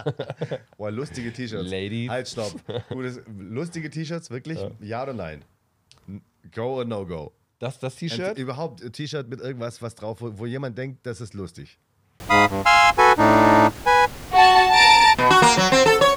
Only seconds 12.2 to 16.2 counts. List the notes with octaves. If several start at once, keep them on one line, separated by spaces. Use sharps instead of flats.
G#2 F5 B5 D#6
G2
F5 G#5 C6 E6 F6
F#4 A4 B4 G#5
A2 D4 D#4
B4 G#5
F#4 A5
A5 A#5 A6 D7
B2
F#4
A#3
F#3
C4
A4
C#5